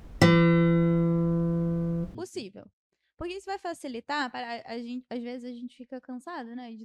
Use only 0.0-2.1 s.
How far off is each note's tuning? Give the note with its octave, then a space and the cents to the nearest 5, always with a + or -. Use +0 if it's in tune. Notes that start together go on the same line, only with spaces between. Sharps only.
E3 +35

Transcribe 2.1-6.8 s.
possível. Porque isso vai facilitar para a gente, às vezes a gente fica cansado, né, de